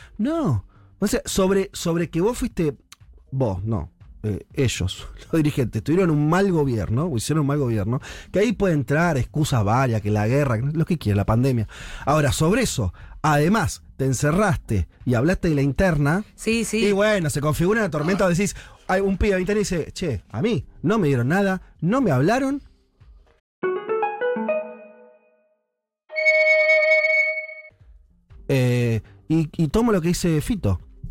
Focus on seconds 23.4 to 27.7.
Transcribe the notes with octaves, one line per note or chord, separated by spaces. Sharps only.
F#4
G#4
A4
G#5
B4
A3
D#5
D#5 C#7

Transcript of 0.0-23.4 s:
No. O sea, sobre, sobre que vos fuiste. Vos, no. Eh, ellos, los dirigentes, tuvieron un mal gobierno, o hicieron un mal gobierno, que ahí puede entrar excusas varias, que la guerra, lo que quiera, la pandemia. Ahora, sobre eso, además, te encerraste y hablaste de la interna, Sí, sí. y bueno, se configura una tormenta decís, hay un pibe de 20 años y dice, che, a mí no me dieron nada, no me hablaron.